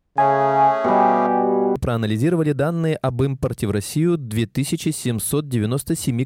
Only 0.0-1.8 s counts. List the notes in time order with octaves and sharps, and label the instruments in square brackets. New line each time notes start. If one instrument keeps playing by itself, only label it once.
[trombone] C#3 [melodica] A3 C#4 G#4 [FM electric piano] G#5
[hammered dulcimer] B2 G3 [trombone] G4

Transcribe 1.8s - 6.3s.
проанализировали данные об импорте в Россию 2797